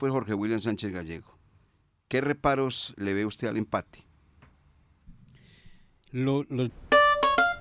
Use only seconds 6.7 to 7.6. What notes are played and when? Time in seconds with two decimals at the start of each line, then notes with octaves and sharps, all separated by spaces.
6.92 D5
7.23 C#5
7.38 F5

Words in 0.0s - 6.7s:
pues Jorge William Sánchez Gallego. ¿Qué reparos le ve usted al empate? los